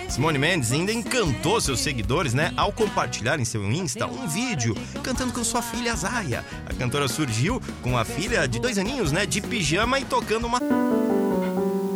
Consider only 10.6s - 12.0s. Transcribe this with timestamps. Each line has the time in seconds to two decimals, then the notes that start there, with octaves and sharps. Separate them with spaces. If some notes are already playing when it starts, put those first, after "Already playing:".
Already playing: D4
10.70 B3
10.91 A3
11.10 G3
11.31 F#3
11.57 G3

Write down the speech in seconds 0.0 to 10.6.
Simone Mendes ainda encantou seus seguidores, né, ao compartilhar em seu Insta um vídeo cantando com sua filha Zaya. A cantora surgiu com a filha de dois aninhos, né, de pijama e tocando uma